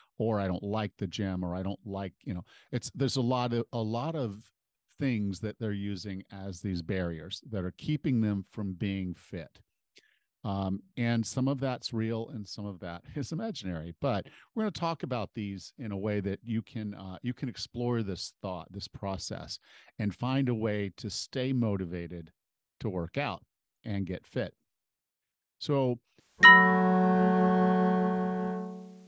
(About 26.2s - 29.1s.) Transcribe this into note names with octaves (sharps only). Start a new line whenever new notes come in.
F#3 A3 B5 E6 A#6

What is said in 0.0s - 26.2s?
or I don't like the gym, or I don't like you know." It's there's a lot of a lot of things that they're using as these barriers that are keeping them from being fit. Um, and some of that's real and some of that is imaginary but we're going to talk about these in a way that you can uh, you can explore this thought this process and find a way to stay motivated to work out and get fit so